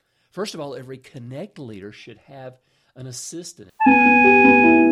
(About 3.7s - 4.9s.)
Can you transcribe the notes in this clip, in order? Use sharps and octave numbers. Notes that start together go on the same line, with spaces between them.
A5
B3 G#5
B3
G4
B3
E4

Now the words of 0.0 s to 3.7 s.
First of all, every connect leader should have an assistant.